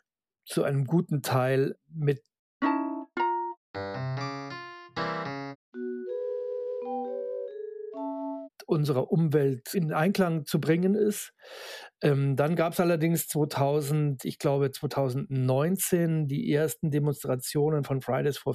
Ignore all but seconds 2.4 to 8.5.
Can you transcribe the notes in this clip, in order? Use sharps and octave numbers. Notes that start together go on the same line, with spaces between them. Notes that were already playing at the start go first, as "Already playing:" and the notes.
C#4 D#4 E4 A5
F4 A#5
G2
C3
C#3 D6
F4
E3 G3 A#3 C4 E4
C#3
B3 F#4
G#4 A#4 B4
B3 G5
G4 C#5
G#4 A4
C#4 E5 A5